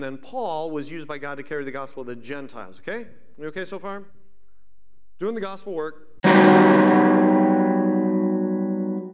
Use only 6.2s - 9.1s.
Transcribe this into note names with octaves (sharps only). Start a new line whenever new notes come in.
F#3 G3 B3 D#4 F#4 G4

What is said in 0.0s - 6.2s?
then Paul was used by God to carry the gospel to the Gentiles. Okay? You okay so far? Doing the gospel work,